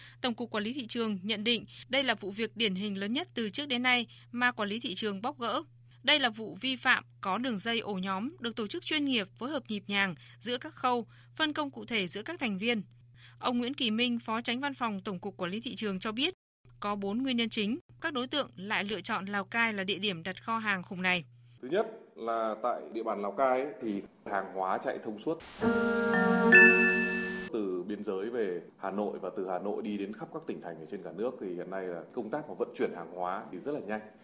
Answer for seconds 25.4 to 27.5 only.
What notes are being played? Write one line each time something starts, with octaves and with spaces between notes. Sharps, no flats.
G#3 A#3
F#3
F#4 A6 E7